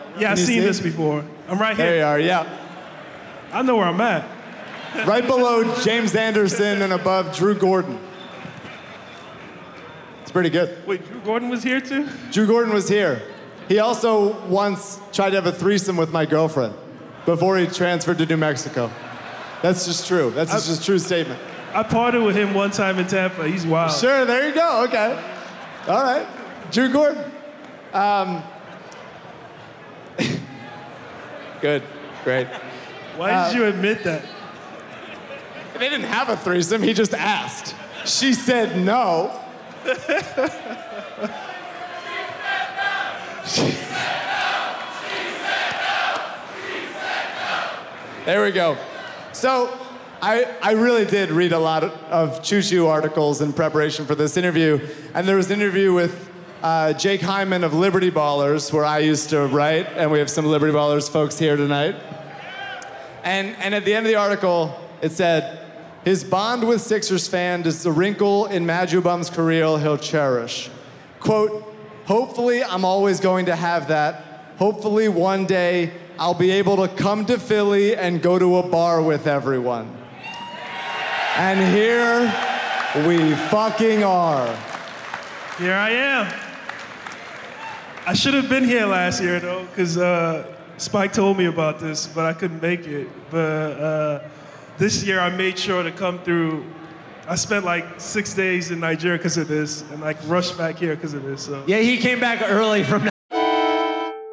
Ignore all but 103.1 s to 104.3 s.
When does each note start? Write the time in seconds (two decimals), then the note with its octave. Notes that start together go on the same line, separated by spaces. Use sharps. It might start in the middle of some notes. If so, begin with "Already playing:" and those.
103.32 D#4 E4 A4 F#5 G5